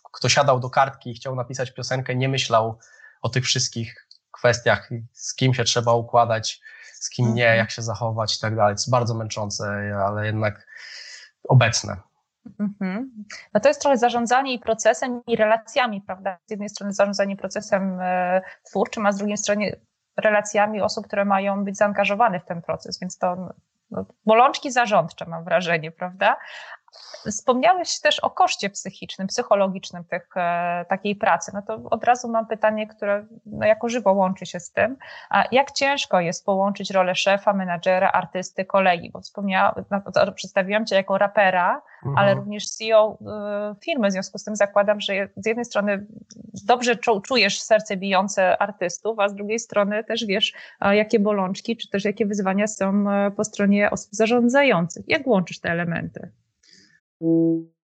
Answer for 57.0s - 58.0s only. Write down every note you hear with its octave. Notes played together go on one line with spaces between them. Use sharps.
E3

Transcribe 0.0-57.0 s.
kto siadał do kartki i chciał napisać piosenkę, nie myślał o tych wszystkich kwestiach, z kim się trzeba układać, z kim nie, mhm. jak się zachować i tak dalej. To jest bardzo męczące, ale jednak obecne. Mhm. No to jest trochę zarządzanie i procesem, i relacjami, prawda? Z jednej strony zarządzanie procesem e, twórczym, a z drugiej strony relacjami osób, które mają być zaangażowane w ten proces, więc to no, bolączki zarządcze, mam wrażenie, prawda? Wspomniałeś też o koszcie psychicznym, psychologicznym tych, e, takiej pracy. No to od razu mam pytanie, które no jako żywo łączy się z tym. A jak ciężko jest połączyć rolę szefa, menadżera, artysty, kolegi? Bo wspomniałam, no, przedstawiłam Cię jako rapera, mhm. ale również CEO e, firmy. W związku z tym zakładam, że z jednej strony dobrze czujesz serce bijące artystów, a z drugiej strony też wiesz, jakie bolączki, czy też jakie wyzwania są e, po stronie osób zarządzających. Jak łączysz te elementy?